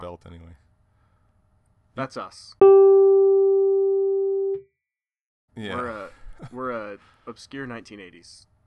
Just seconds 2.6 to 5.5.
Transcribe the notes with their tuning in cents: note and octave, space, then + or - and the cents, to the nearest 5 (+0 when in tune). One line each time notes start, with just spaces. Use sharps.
G4 -5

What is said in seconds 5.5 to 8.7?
Yeah. We're a we're a obscure 1980s